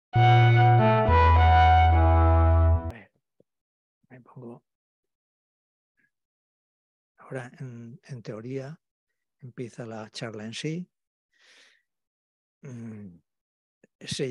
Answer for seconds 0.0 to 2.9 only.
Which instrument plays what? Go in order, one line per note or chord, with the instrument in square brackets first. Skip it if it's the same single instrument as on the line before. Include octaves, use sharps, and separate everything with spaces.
[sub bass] A#2 [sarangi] F#5
[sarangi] A3
[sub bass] E2 [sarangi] B4
[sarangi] F#5
E3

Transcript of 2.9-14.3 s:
ver, me pongo. Ahora, en, teoría, empieza la charla en sí. Mm, se